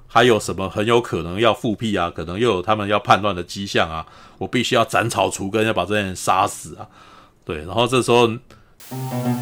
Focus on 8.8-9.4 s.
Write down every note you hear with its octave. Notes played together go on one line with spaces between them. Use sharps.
C3
B2
B2